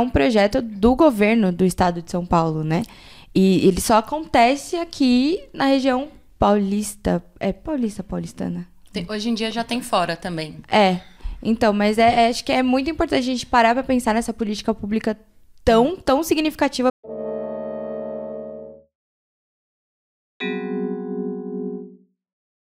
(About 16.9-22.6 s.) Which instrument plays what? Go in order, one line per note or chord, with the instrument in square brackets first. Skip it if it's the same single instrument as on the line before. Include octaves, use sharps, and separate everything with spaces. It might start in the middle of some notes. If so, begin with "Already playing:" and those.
[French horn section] D#2 A3 A4 C#5 D#5
[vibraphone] F#3 G3 B3 C4 F#4 G#4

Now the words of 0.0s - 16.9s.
um projeto do governo do estado de São Paulo, né? E ele só acontece aqui na região paulista. É paulista, paulistana? Tem- hoje em dia já tem fora também. É. Então, mas é, é- acho que é muito importante a gente parar pra pensar nessa política pública tão, tão significativa